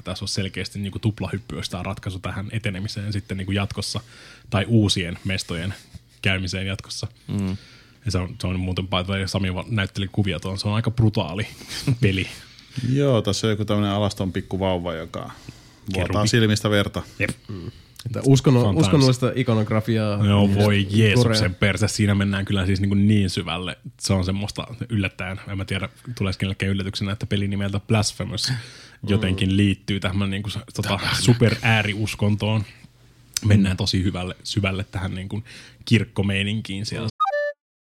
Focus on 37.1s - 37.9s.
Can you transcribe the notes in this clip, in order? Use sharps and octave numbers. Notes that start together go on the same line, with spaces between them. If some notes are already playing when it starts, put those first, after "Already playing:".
D#6
G5
D5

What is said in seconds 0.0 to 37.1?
tässä on selkeästi niin kuin tuplahyppyä tämä ratkaisu tähän etenemiseen sitten niin kuin jatkossa tai uusien mestojen käymiseen jatkossa. Mm. Ja se on, se on muuten, the way, Sami näytteli kuvia tuon, se on aika brutaali peli. Joo, tässä on joku tämmöinen alaston pikku vauva, joka vuotaa silmistä verta. Jep. Että uskonno, uskonnollista ikonografiaa. No voi. Jeesuksen perse, siinä mennään kyllä siis niin, niin syvälle. Se on semmoista yllättäen, en mä tiedä, tulee kenellekään yllätyksenä, että pelin nimeltä Blasphemous jotenkin liittyy tähän niin kuin, tota, super ääriuskontoon. Mennään tosi hyvälle, syvälle tähän niin kuin kirkkomeininkiin siellä mm.